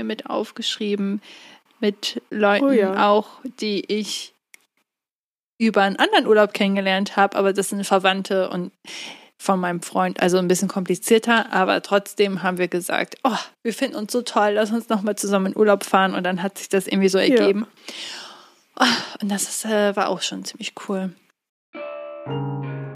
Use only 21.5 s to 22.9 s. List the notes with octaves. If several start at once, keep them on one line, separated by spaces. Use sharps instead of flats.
E4 D5 E5
G2 C#3 A#4 F7
C3 G#3